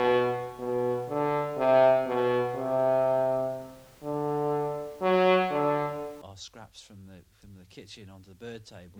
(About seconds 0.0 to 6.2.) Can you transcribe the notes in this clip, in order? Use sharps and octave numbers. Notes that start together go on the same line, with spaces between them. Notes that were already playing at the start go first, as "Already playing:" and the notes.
Already playing: B2
B2
D3
C3
B2
C3
D3
F#3
D3